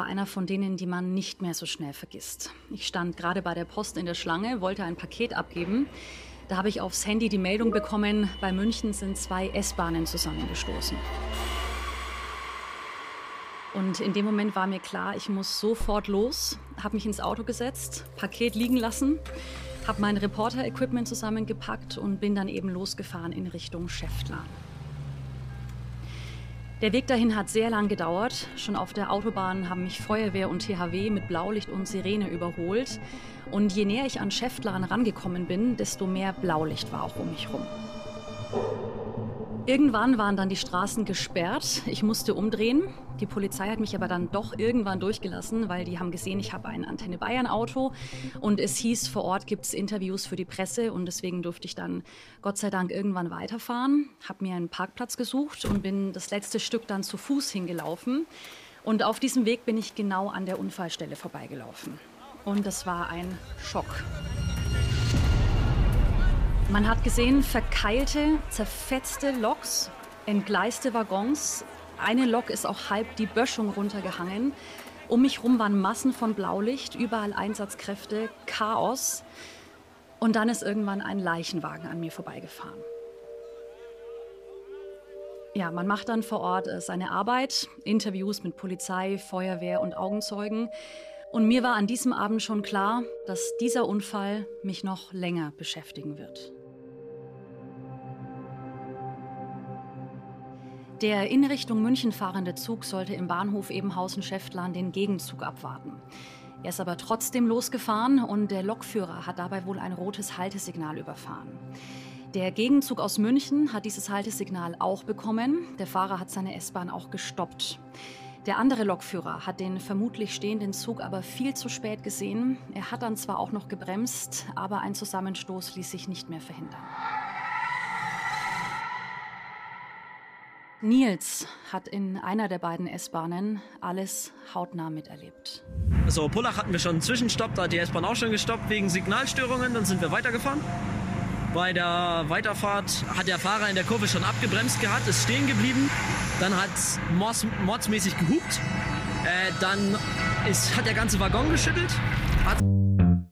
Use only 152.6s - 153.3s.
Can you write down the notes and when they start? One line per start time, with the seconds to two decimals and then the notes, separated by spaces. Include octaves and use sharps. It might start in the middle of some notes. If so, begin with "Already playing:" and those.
Already playing: G2
153.00 F2